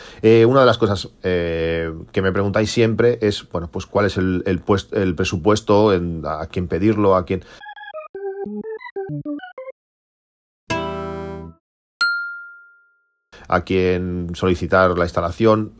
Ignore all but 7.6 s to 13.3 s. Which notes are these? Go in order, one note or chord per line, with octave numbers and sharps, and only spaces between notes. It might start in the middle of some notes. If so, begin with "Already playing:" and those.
G#5
G#5
D#5
G4
G#3
A4
B5
G4
D3
D4
F#5
C5
E2 G3 E4
F6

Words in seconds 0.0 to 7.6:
Eh, una de las cosas eh, que me preguntáis siempre es, bueno, pues cuál es el, el, el presupuesto, a quién pedirlo, a quién,